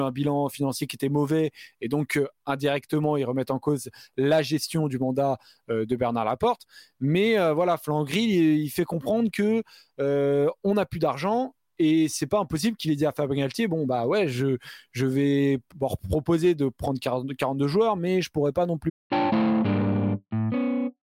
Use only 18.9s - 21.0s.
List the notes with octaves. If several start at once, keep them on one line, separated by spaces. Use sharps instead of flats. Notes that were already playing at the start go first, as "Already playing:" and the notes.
D4 F4 C#5 G5 A5
A3 E4 C5 F5
G#2 G3 G#3 A#3 D4
A2
B3 C#4